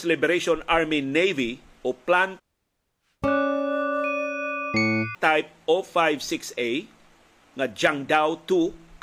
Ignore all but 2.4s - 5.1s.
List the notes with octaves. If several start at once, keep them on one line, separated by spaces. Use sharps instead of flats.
C#4 D5 D6 F#6
D#7
A2 C7 C#7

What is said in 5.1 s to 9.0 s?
Type 056A nga Jiangdao 2